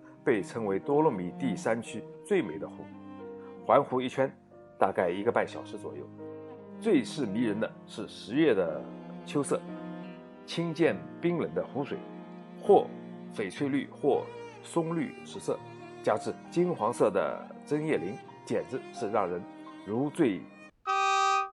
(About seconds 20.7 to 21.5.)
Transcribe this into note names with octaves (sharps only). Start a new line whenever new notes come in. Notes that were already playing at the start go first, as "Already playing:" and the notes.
G4 D#6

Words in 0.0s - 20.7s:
被称为多洛米蒂山区最美的湖，环湖一圈大概一个半小时左右。最是迷人的是十月的秋色，清见冰冷的湖水，或翡翠绿，或松绿石色，加之金黄色的针叶林，简直是让人如醉